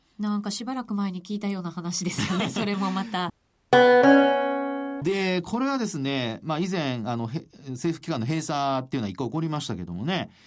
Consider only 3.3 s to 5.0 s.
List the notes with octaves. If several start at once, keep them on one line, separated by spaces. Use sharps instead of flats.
B3
C#4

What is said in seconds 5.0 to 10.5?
で、これはですね、まあ以前、あの、政府機関の閉鎖っていうのは一回起こりましたけどもね。